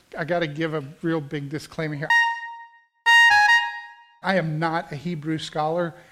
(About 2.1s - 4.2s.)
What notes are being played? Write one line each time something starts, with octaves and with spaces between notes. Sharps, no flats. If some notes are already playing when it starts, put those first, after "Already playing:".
Already playing: A#5
A#5
G#5
A#5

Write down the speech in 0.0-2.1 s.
I got to give a real big disclaimer here.